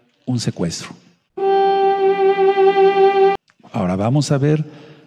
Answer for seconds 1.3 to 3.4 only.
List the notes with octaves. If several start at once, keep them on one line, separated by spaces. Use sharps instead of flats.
G4